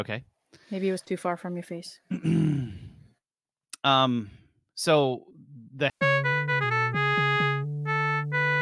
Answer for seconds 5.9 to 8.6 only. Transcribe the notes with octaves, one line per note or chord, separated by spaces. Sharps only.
C#3 C#5
B4
D3
C#3 B4
B2 G#4
A4
C#3 G#4
C#3
C#3
D3
A4
B4